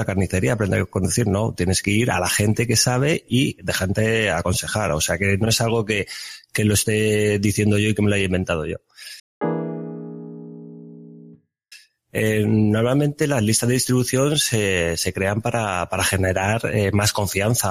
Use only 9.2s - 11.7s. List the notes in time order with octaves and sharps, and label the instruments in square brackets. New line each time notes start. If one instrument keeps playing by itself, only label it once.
[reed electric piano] E3 A#3 D4 G#4